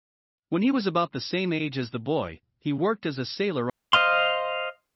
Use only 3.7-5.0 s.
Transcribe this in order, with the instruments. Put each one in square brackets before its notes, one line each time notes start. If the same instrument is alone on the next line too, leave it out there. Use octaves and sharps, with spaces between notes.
[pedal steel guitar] C5 D#5 F5 C6